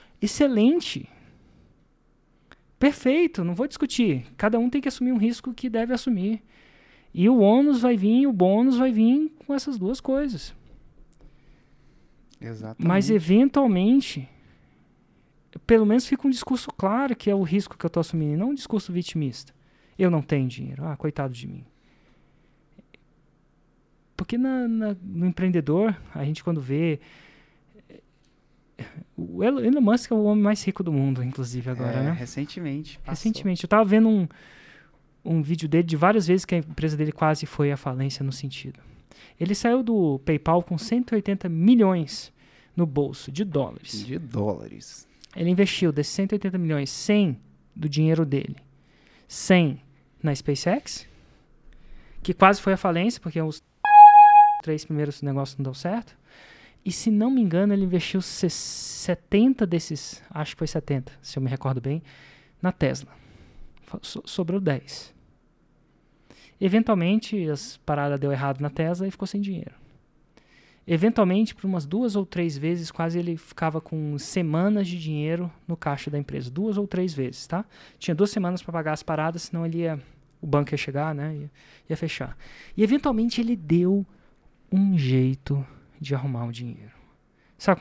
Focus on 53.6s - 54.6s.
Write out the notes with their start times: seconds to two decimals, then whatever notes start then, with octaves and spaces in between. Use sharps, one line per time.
53.85 G#5